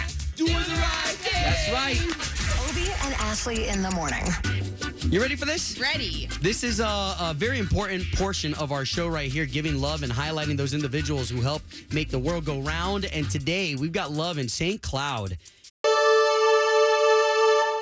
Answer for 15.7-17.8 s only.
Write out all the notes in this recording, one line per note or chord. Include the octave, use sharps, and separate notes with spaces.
A4 D5 A5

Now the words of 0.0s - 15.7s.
Doing the right thing. That's right. Obie and Ashley in the morning. You ready for this? Ready. This is a, a very important portion of our show right here, giving love and highlighting those individuals who help make the world go round. And today we've got love in St. Cloud.